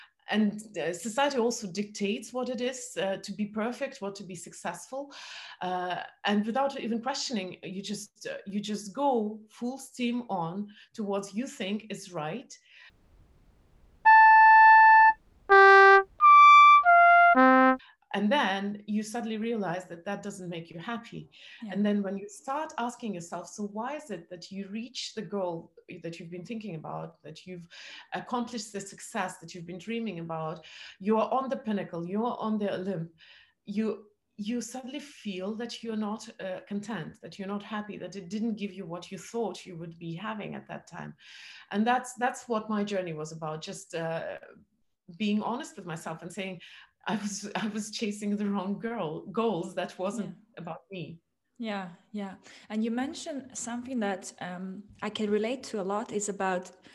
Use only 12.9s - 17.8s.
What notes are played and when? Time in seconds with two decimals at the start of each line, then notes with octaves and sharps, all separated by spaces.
14.06 A5
15.51 G4
16.23 D6
16.86 F5
17.35 C4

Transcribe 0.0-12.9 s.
and uh, society also dictates what it is uh, to be perfect what to be successful. Uh, and without even questioning you just uh, you just go full steam on towards what you think is right.